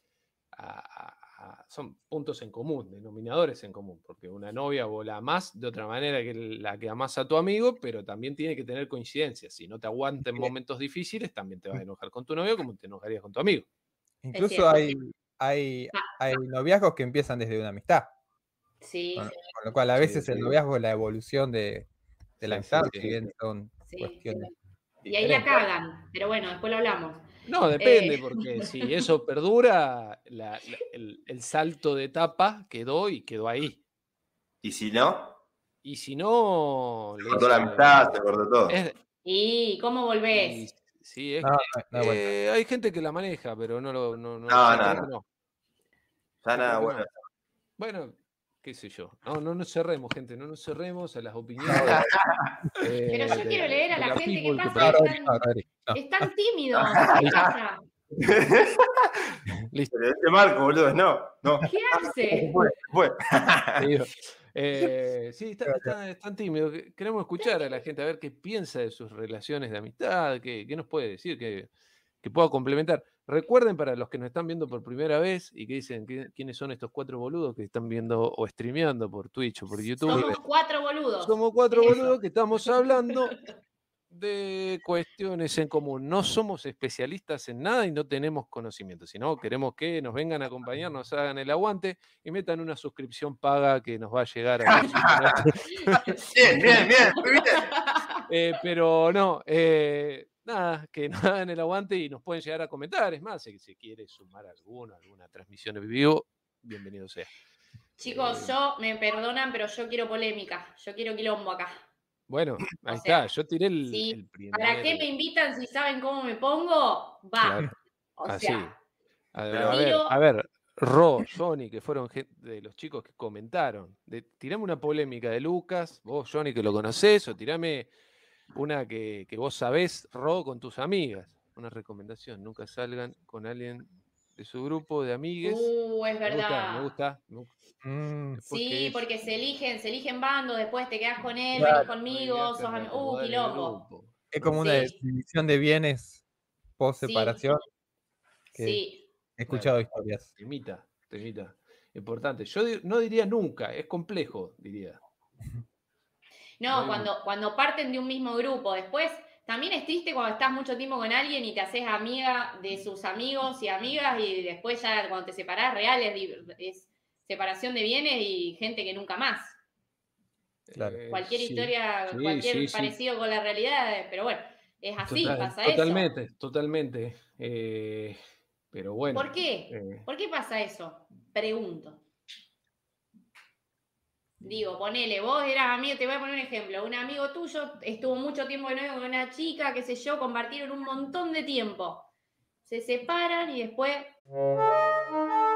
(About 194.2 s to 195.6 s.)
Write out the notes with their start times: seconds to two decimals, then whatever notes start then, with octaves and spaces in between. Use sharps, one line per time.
194.28 C#3
194.55 A4
194.69 D#5
195.09 D#4
195.27 A4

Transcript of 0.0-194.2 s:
a- a- a- son puntos en común, denominadores en común, porque una novia vos la amás de otra manera que la que amás a tu amigo, pero también tiene que tener coincidencias. Si no te aguanta en momentos difíciles, también te vas a enojar con tu novio como te enojarías con tu amigo. Incluso hay, hay, hay noviazgos que empiezan desde una amistad. Sí, Con, con lo cual, a Sí, veces el noviazgo es la evolución de, de la Sí, amistad, sí, si bien son sí. cuestiones. Y ahí la cagan, pero bueno, después lo hablamos. No, depende, Eh. porque si eso perdura, la- la- el, el salto de etapa quedó y quedó ahí. Y si no, Y si no. se le cortó la amistad, se cortó todo. es- ¿Y cómo y- volvés? sí, es No, no vuelta. Eh, hay gente que la maneja, pero no lo. No, no, No, no, no. que no. Ya nada, que bueno. no. Bueno, qué sé yo. No, no nos cerremos, gente. No nos cerremos a las opiniones. eh, Pero yo de- quiero leer a la gente que pasa. están- no. Están tímidos. ¿Qué pasa? Listo. Pero este Marco, boludo, no, no. ¿Qué hace? Fue. te digo. Eh, sí, está- está- están tímidos. Que- Queremos escuchar a la gente a ver qué piensa de sus relaciones de amistad, qué, qué nos puede decir, que, que pueda complementar. Recuerden para los que nos están viendo por primera vez y que dicen "¿Qui- quiénes son estos cuatro boludos que están viendo o streameando por Twitch o por YouTube. Somos cuatro boludos. Somos cuatro Eso. boludos que estamos hablando de cuestiones en común. No somos especialistas en nada y no tenemos conocimiento, sino queremos que nos vengan a acompañar, nos hagan el aguante y metan una suscripción paga que nos va a llegar a Bien, bien, bien, bien. Eh, pero no, eh, nada, que nos hagan el aguante y nos pueden llegar a comentar. Es más, si se quiere sumar alguno, alguna transmisión en vivo, bienvenido sea. Chicos, yo, me perdonan, pero yo quiero polémica. Yo quiero quilombo acá. Bueno, ahí O sea, está, yo tiré el, sí, el primer. ¿Para qué me invitan si saben cómo me pongo? Va. Claro, O así. sea, A ver, a ver, Tiro- a ver, Ro, Johnny, que fueron de los chicos que comentaron. De, tirame una polémica de Lucas, vos, Johnny, que lo conocés, o tirame una que, que vos sabés, Ro, con tus amigas. Una recomendación, nunca salgan con alguien de su grupo de amigues. uh, es verdad. me gusta. me gusta. Mm, Sí, es- porque se eligen, se eligen bandos, después te quedas con él, Claro. venís conmigo, sos ami- Uh, quilombo. es como una Sí. división de bienes post separación. que Sí. He escuchado historias. Temita, temita. Importante. Yo no diría nunca, es complejo, diría. No, Muy cuando, cuando parten de un mismo grupo. Después, también es triste cuando estás mucho tiempo con alguien y te haces amiga de sus amigos y amigas y después ya cuando te separás, real es, separación de bienes y gente que nunca más. Claro. Eh, Cualquier sí, historia, sí, cualquier sí, sí. parecido con la realidad, pero bueno, es así, total- pasa eso. totalmente, totalmente. Eh, pero bueno. ¿Por qué? eh, ¿Por qué pasa eso? Pregunto. Digo, ponele, vos eras amigo, te voy a poner un ejemplo. Un amigo tuyo estuvo mucho tiempo de novio con una chica, qué sé yo, compartieron un montón de tiempo. Se separan y después,